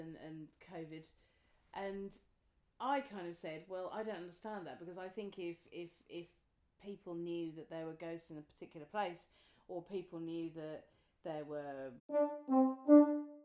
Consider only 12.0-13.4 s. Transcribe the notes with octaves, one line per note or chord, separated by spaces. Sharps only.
D4
C4
D4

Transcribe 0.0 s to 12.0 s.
and, and COVID. And I kind of said, well, I don't understand that because I think if if if people knew that there were ghosts in a particular place, or people knew that there were